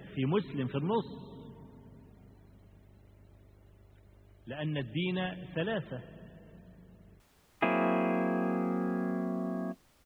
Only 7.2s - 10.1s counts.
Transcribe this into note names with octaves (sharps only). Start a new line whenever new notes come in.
F#3 A#3 C4 E4 G#4